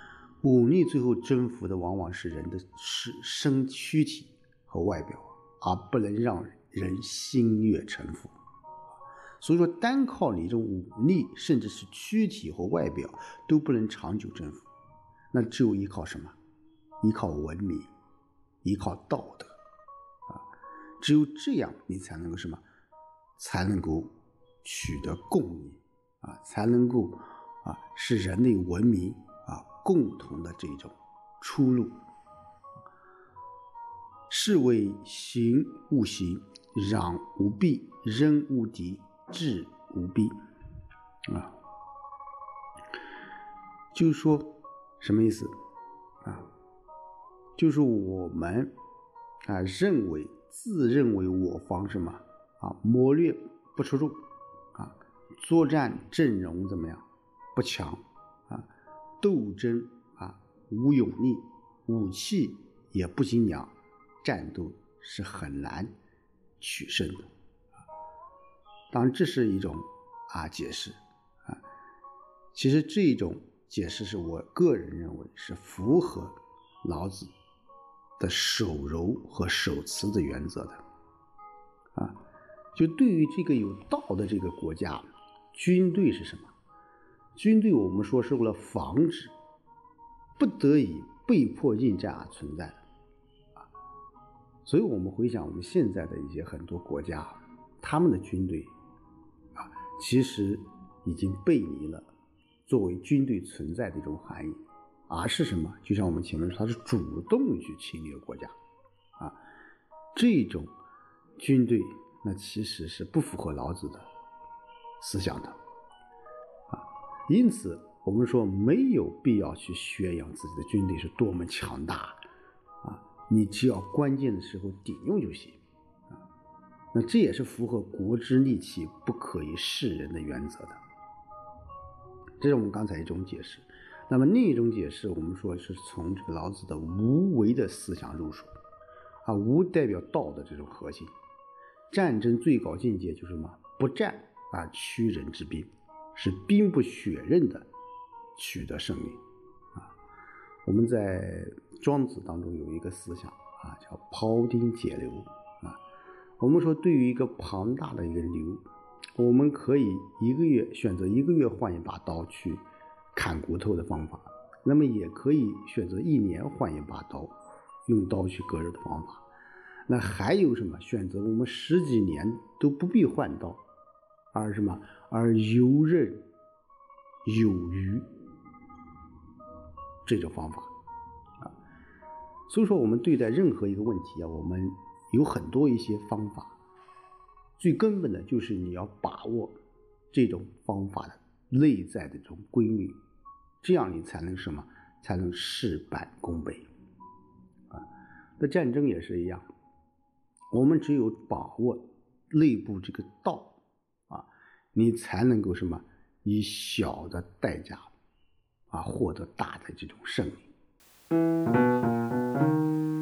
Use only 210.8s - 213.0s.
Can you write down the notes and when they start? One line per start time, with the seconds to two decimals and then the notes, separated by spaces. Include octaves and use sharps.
211.11 E3
211.46 A#2
211.54 B2
211.83 A#2
212.11 B2
212.35 C#3
212.40 D#3